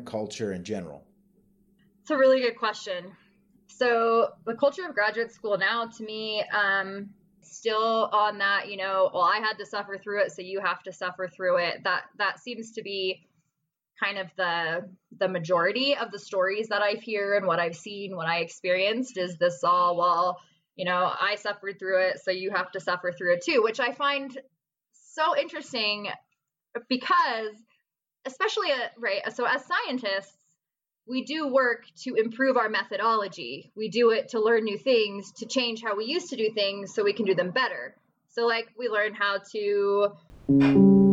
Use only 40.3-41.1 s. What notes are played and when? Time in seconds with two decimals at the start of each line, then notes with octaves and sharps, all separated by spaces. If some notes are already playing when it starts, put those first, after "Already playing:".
40.49 C#3
40.75 G3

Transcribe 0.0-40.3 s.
culture in general? It's a really good question. So, the culture of graduate school now, to me, um, still on that, you know, well, I had to suffer through it, so you have to suffer through it. That that seems to be kind of the the majority of the stories that I hear and what I've seen, what I experienced is this all well, you know, I suffered through it, so you have to suffer through it too, which I find so interesting because especially uh, right, so as scientists, we do work to improve our methodology. We do it to learn new things, to change how we used to do things so we can do them better. So like we learn how to